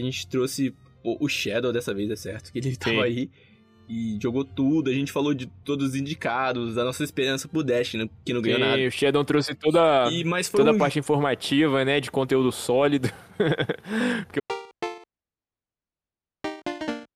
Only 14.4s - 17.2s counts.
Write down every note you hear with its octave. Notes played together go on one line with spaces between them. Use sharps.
G4 A#4
F4 A4
D#4 G4
D4 F4
D#4
A#3 D4